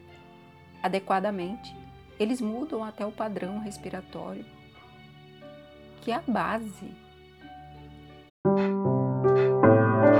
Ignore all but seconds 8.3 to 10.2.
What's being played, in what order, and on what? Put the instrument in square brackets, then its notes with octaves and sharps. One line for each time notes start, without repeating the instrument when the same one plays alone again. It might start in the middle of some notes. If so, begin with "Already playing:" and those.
[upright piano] G3
C3
G4
A2
D4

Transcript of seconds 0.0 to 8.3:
adequadamente. Eles mudam até o padrão respiratório, que é a base